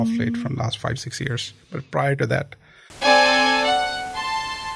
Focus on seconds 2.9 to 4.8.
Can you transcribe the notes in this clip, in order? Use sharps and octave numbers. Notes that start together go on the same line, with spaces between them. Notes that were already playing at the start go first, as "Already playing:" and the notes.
C4 A4 D5 G#5
F#5
A5 C6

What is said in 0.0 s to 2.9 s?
off late from last five, six years. But prior to that,